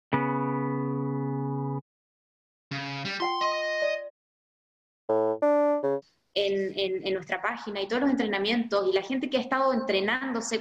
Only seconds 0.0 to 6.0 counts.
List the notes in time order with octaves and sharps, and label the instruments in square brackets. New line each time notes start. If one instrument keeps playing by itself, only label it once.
[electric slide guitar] C#3 B3
[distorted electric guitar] C#3
G3
[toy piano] F4 F#5 G5 [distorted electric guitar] C6
[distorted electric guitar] D#5 [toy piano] C6
[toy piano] D5
[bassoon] A2
D4
C#3